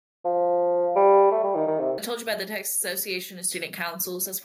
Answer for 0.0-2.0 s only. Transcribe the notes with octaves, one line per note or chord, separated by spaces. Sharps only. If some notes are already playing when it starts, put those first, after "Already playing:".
F3
G3
A3
G3
D#3
D#3
C3